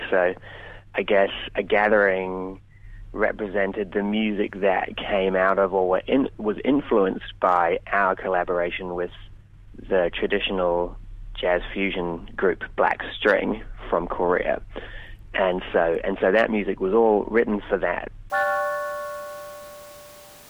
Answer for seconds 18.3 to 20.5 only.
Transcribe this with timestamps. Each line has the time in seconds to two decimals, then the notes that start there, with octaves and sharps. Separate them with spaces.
18.31 D5 G5 C#6 F6 F#6 A6